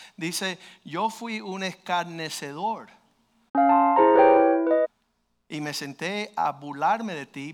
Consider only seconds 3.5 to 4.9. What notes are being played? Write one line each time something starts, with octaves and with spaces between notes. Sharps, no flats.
C#4 F5
A5 C6
E4 G#4 C5 A#5
G4 B4 C#5 G5
E4
B4 D#5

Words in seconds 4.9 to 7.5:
y me senté a burlarme de ti,